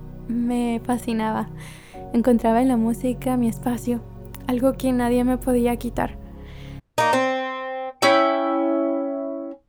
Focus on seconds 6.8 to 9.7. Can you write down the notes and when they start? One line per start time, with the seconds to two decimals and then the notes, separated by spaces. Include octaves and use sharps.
6.98 A#3 D#4
7.13 C4
8.02 C#4 E4 G5